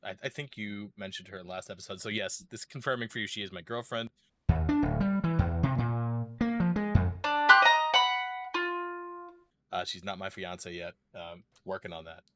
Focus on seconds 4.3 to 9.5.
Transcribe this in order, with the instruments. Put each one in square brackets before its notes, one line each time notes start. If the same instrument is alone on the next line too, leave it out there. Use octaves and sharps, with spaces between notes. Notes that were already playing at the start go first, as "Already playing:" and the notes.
[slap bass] D#2
D4
D1
G3
E3
E2
C3
A#2
A#3
F3
G#3
F2
[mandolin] D4
G4 C6 F#6
D#5 A#5
F#5 B5
F4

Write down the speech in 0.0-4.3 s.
I, I, think you mentioned her last episode. So yes, this confirming for you, she is my girlfriend.